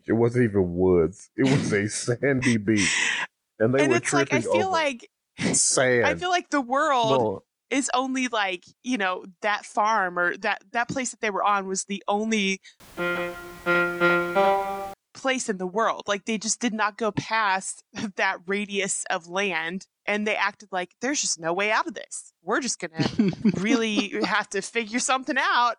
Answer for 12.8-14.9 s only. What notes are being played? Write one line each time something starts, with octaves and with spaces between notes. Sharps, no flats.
F3
F3
F3
G3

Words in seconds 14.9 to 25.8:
place in the world. Like they just did not go past that radius of land and they acted like there's just no way out of this. We're just going to really have to figure something out.